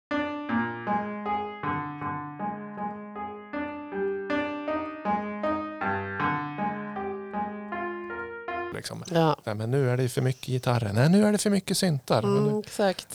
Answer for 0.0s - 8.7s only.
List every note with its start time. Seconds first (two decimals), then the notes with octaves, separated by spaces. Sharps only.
0.11 D4
0.49 A#2
0.87 G#3
1.26 G#4
1.63 D3
2.01 D3
2.39 G#3
2.77 G#3
3.16 G#4
3.53 D4
3.92 G3
4.30 D4
4.68 D#4
5.05 G#3
5.43 D#4
5.81 G2
6.20 D3
6.58 G#3
6.96 G4
7.33 G#3
7.72 F4
8.10 A#4
8.48 F4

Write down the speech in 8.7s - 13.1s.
Liksom. Ja, Nej, men nu är det för mycket gitarrer. Nej, nu är det för mycket syntar. Men mm, nu, exakt.